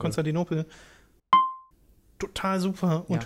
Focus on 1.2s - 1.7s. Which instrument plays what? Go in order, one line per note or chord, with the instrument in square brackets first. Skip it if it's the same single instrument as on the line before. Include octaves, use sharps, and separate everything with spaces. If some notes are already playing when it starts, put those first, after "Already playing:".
[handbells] C6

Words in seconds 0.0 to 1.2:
Konstantinopel